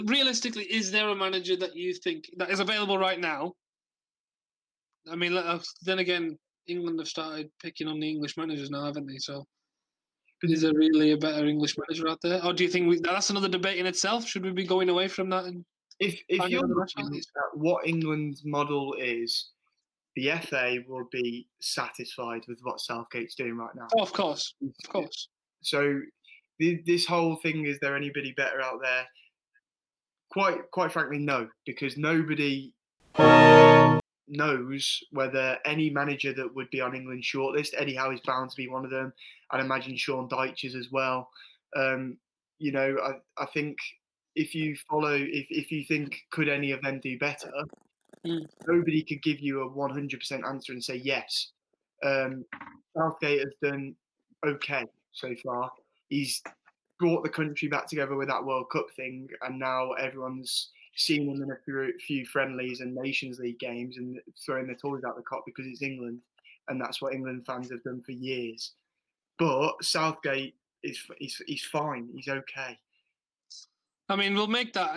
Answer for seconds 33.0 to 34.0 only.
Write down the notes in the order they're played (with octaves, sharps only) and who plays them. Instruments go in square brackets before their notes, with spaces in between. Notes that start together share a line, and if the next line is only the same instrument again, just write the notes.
[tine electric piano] B2 D#3 [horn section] A#4 C#5 [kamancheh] D#5 A5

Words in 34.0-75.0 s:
knows whether any manager that would be on England's shortlist. Eddie Howe is bound to be one of them. I'd imagine Sean Dyche is as well. Um, you know, I, I think if you follow, if, if you think could any of them do better, Mm. nobody could give you a 100% answer and say yes. Um, Southgate has done okay so far. He's brought the country back together with that World Cup thing, and now everyone's seen him in a few, friendlies and Nations League games and throwing their toys out the cot because it's England, and that's what England fans have done for years. But Southgate is he's, he's fine. He's okay. I mean, we'll make that.